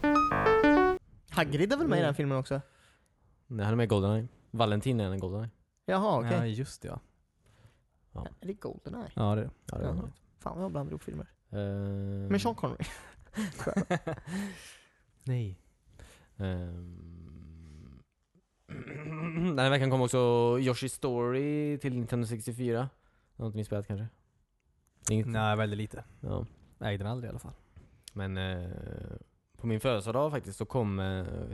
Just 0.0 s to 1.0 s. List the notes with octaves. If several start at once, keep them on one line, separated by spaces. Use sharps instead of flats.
D4
D#6
G1
A4
D4
F#4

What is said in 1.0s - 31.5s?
Hagrid är väl med i den filmen också? Nej, han är med i Goldeneye. Valentin är en Goldeneye. Jaha, okej. Ja just det, ja. Ja. Är det Goldeneye? Ja det är det. Ja, det var Jaha. Fan vad jag blandar ihop filmer. Eh, Med Sean Connery. Nej. Ehm, Den här veckan kom också Yoshi Story till Nintendo 64. Har inte ni spelat kanske? Inget? Nej, väldigt lite. Ja. Nej, den aldrig i alla fall. Men eh, på min födelsedag faktiskt så kom eh,